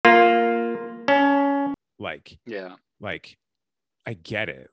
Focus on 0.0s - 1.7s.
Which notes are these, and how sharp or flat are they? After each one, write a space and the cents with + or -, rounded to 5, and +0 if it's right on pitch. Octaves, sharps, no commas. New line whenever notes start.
A#3 +0 F4 +0
C#4 +15 A5 +0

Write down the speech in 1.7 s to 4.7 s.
Like, Yeah. like I get it.